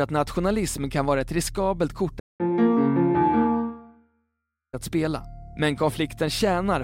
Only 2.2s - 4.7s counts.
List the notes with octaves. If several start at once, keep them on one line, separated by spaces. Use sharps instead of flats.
F3
A#3
C#3
F3
D#2
A#3